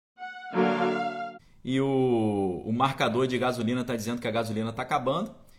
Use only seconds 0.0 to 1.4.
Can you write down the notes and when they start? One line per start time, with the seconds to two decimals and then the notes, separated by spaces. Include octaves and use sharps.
0.18 F#5
0.54 D3 F#3 A#3 D4 F5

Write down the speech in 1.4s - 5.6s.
e o, o marcador de gasolina está dizendo que a gasolina está acabando.